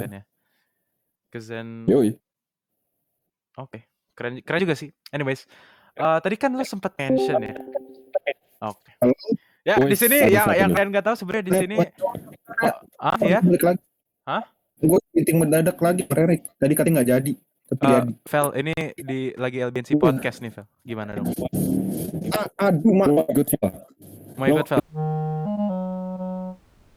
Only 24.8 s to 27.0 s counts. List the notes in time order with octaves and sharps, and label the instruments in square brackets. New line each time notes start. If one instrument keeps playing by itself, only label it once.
[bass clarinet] D#3
G#3
G#3
F#3
F#3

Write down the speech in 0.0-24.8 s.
then ya. Cause then, Yoi. oke, keren keren juga sih. Anyways, eh, tadi kan lo sempet mention ya. Oke. Halo? Ya di sini yang satu yang kalian nggak tahu sebenarnya di sini. Oh, ah ya? Hah? Gue meeting mendadak lagi, Rerik. Tadi katanya nggak jadi. Tapi jadi. Vel, ini di lagi LBNC Iya. podcast nih, Vel. Gimana dong? Ah, aduh, mak. Good feel. Mau ikut, Vel?